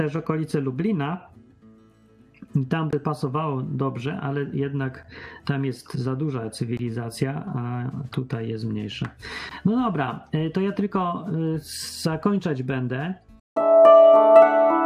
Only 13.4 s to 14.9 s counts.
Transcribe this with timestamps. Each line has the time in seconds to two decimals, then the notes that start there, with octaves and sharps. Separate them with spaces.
13.56 G#3 D4 E5
13.85 D5
14.13 A3 D4
14.36 E5
14.42 F#5
14.70 E4